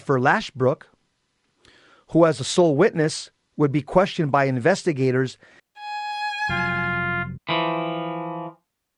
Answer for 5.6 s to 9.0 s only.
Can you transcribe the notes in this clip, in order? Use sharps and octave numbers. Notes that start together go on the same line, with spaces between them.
G#5
F1 F#3 F4
E3 F3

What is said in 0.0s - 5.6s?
for Lashbrook, who, as a sole witness, would be questioned by investigators